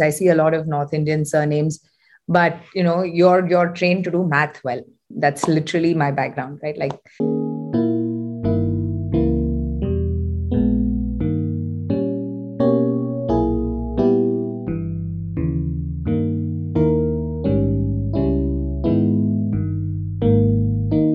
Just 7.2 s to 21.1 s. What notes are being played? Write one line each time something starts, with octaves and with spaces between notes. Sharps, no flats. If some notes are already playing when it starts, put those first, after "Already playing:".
Already playing: D#3 A#3 C#4 G#4
A#2 A#3 E4
G1 G2 D#3 A#3 E4
C#2 C#3 E3 A#3 E4
E2 B2 G3
A#1 A#2 G#3 B3
G2 D#3 A#3
A#2 G3 C#4
B2 A#3 C#4 G4 C#5
B1 A#2 A#3 E4 G#4
A#2 G3 B3 E4 G4
G1 G2 E3
D#2 C#3 E3
G2 D#3 A#3
D#2 D#3 A#3 E4 A#4
A#1 G#2 D#3 G3 C#4
C#2 C#3 G3 C#4 E4
G#2 D#3 G#3 B3 E4
G1 G2 D#3
G#1 G#2 D#3 A#3
D#3 A#3 D#4